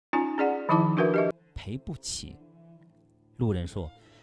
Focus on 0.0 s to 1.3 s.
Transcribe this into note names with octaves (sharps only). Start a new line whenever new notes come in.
C#4 D#4 F4 G#5
C#4 G#4 D5 F#5
D#3 F3 D#4 E4 A5 D6
D4 F#4 A#4 B4 E5
G4 D#5 E5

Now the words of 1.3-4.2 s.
：“赔不起。”路人说